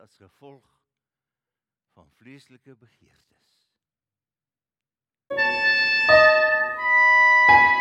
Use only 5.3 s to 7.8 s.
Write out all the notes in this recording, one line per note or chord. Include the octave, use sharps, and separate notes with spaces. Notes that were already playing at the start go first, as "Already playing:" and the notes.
Already playing: C#5
A5
D#5
B5
G#5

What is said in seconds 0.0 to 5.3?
as gevolg van vleeslike begeertes.